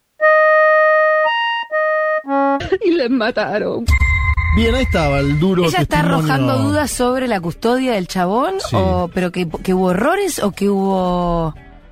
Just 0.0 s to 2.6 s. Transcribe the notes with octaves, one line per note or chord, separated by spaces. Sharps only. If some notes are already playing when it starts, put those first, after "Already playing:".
D#5
A#5
D#5
C#4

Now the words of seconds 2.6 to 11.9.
y le mataron. Bien, ahí estaba el duro ¿Ella está testimonio. arrojando dudas sobre la custodia del chabón? Sí. O, ¿Pero que, que hubo errores o que hubo